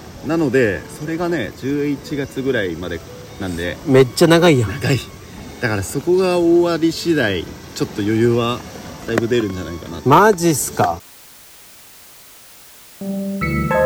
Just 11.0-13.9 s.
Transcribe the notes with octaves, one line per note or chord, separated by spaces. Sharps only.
G3
D2 E3 E6 B6 C#7
C5 D#5 A5 G#6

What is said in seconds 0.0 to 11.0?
なのでそれがね11月ぐらいまで なんで。めっちゃ長いやん。長い。だからそこが終わり次第ちょっと余裕はだいぶ出るんじゃないかなとマジっすか？